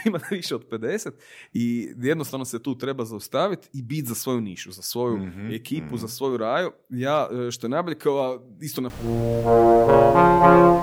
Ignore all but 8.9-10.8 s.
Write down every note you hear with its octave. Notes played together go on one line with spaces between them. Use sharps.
A#2
A#2
A#2 C#3
C#3 F3
C#3 F3